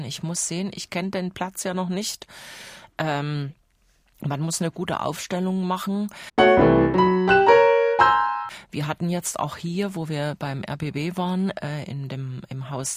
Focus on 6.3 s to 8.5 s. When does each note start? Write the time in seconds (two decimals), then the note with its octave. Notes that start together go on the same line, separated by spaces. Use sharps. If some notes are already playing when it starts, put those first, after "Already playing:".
6.38 A3 F#4 C#5 F#5
6.57 C2 E3 A3
6.94 F#3 B5
7.28 G4 F#6 E7
7.46 A#4 C#5 A#5
7.99 G#5 A#5 C6 E6 G6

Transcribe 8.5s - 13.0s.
Wir hatten jetzt auch hier, wo wir beim RBB waren, äh, in dem im Haus